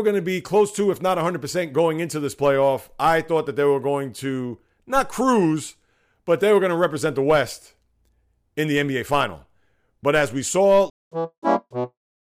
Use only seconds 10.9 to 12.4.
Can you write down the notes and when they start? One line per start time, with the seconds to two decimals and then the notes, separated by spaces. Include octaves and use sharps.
11.14 E3
11.44 G3 A#3 C#4 E4
11.73 B2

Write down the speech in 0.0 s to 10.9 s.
going to be close to, if not 100% going into this playoff, I thought that they were going to not cruise, but they were going to represent the West in the NBA final. But as we saw,